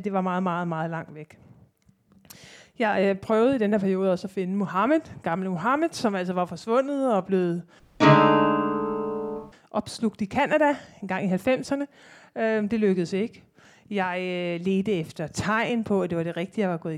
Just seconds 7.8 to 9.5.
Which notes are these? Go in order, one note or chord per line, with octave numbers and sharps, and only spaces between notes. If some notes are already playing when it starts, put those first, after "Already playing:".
D3 G#3 A3 D4 D#4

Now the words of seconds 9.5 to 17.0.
opslugt i Kanada en gang i 90'erne. Øh, det lykkedes ikke. Jeg øh, ledte efter tegn på, at det var det rigtige, jeg var gået i